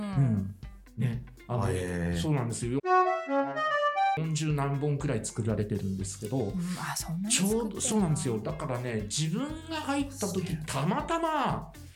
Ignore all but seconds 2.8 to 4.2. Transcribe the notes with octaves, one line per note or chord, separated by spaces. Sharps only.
F#4
E5
C#4
C#3
D#5
D5
G5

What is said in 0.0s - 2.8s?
うん。ね、あのへーそうなんですよ。